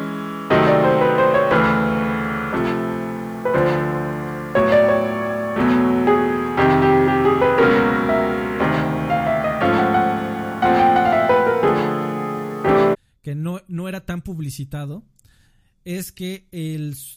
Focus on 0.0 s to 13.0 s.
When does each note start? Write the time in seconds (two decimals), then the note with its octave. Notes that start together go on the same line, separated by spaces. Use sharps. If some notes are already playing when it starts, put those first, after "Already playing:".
Already playing: E3 G#3 C#4
0.50 C3 D#3 F#3 A3 C4 D#5
0.67 D5
0.84 C5
1.01 B4
1.18 C5
1.34 C#5
1.51 D2 C#3 E3 A3 B4
2.53 C3 F3 A3
3.45 B4
3.53 D2 D3 F3 C5
4.55 A2 F#3 B3 C#5
4.72 D5
4.89 C#5
5.56 E2 B2 F#3 A3
6.07 G#4
6.57 F2 C3 D#3 G4
6.82 G4
7.07 G4
7.25 G#4
7.41 B4
7.58 C#2 B2 F#3 A#3 C#4 A#4
8.09 E5
8.60 D2 C3 D#3
9.10 F5
9.27 E5
9.44 D#5
9.61 G#2 F3 A3 C#4 F5
9.78 F#5
9.94 F#5
10.62 A#2 F3 A3 C4 F#5
10.79 G5
10.96 F#5
11.05 F5
11.12 E5
11.29 B4
11.46 A#4
11.63 D3 F3 A3 G#4
12.64 C2 C3 E3 A3 D4 G4